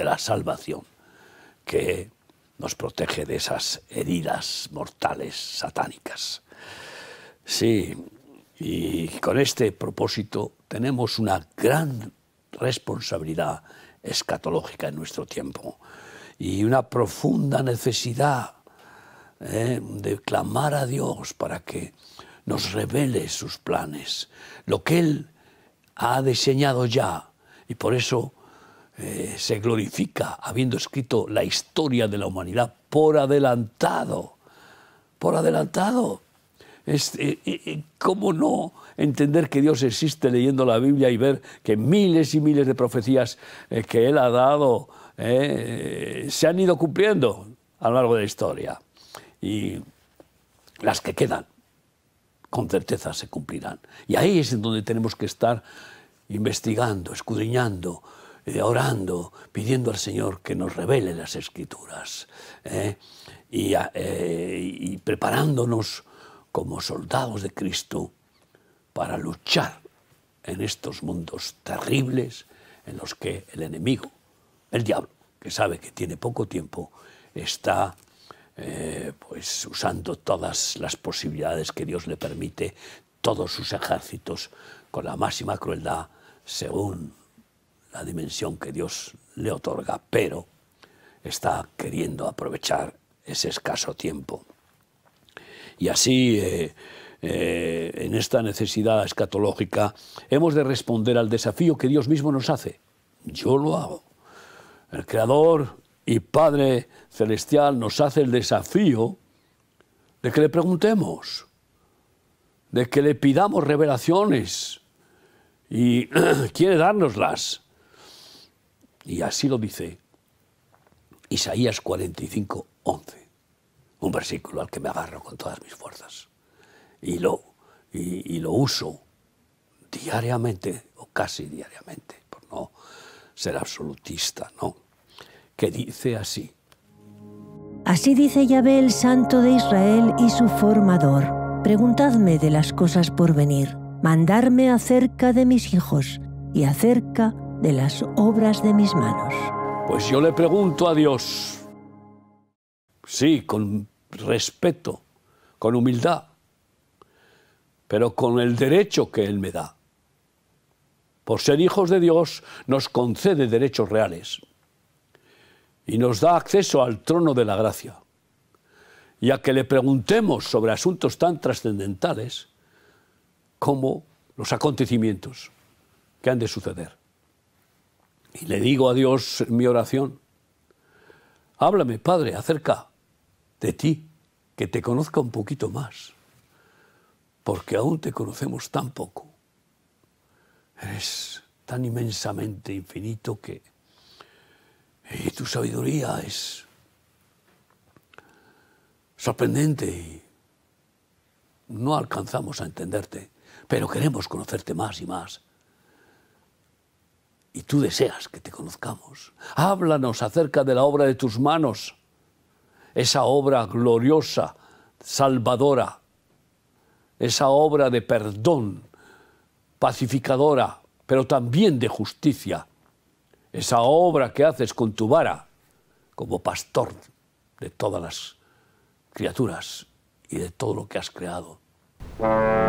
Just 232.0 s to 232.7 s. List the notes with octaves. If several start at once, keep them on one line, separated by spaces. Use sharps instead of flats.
E2 A2 C#3 F#3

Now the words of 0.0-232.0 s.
la salvación que nos protege de esas heridas mortales satánicas. Sí, y con este propósito tenemos una gran responsabilidad escatológica en nuestro tiempo. y una profunda necesidad ¿eh? de clamar a Dios para que nos revele sus planes, lo que Él ha diseñado ya, y por eso eh, se glorifica habiendo escrito la historia de la humanidad por adelantado, por adelantado. Eh, ¿Cómo no entender que Dios existe leyendo la Biblia y ver que miles y miles de profecías que Él ha dado se han ido cumpliendo a lo largo de la historia? y las que quedan con certeza se cumplirán. Y ahí es en donde tenemos que estar investigando, escudriñando, eh, orando, pidiendo al Señor que nos revele las escrituras ¿eh? Eh, y, preparándonos como soldados de Cristo para luchar en estos mundos terribles en los que el enemigo, el diablo, que sabe que tiene poco tiempo, está eh, pues usando todas las posibilidades que Dios le permite, todos sus ejércitos, con la máxima crueldad, según la dimensión que Dios le otorga, pero está queriendo aprovechar ese escaso tiempo. Y así, eh, eh, en esta necesidad escatológica, hemos de responder al desafío que Dios mismo nos hace. Yo lo hago. El Creador y Padre Celestial nos hace el desafío de que le preguntemos, de que le pidamos revelaciones y quiere dárnoslas. Y así lo dice Isaías 45, 11, un versículo al que me agarro con todas mis fuerzas y lo, y, y lo uso diariamente o casi diariamente, por no ser absolutista, ¿no? que dice así. Así dice Yahvé el Santo de Israel y su formador. Preguntadme de las cosas por venir, mandarme acerca de mis hijos y acerca de las obras de mis manos. Pues yo le pregunto a Dios, sí, con respeto, con humildad, pero con el derecho que Él me da. Por ser hijos de Dios nos concede derechos reales y nos da acceso al trono de la gracia. Y a que le preguntemos sobre asuntos tan trascendentales como los acontecimientos que han de suceder. Y le digo a Dios en mi oración, háblame, Padre, acerca de ti, que te conozca un poquito más, porque aún te conocemos tan poco. Eres tan inmensamente infinito que tu sabiduría es sorprendente y no alcanzamos a entenderte, pero queremos conocerte más y más. Y tú deseas que te conozcamos. Háblanos acerca de la obra de tus manos, esa obra gloriosa, salvadora, esa obra de perdón, pacificadora, pero también de justicia esa obra que haces con tu vara como pastor de todas las criaturas y de todo lo que has creado.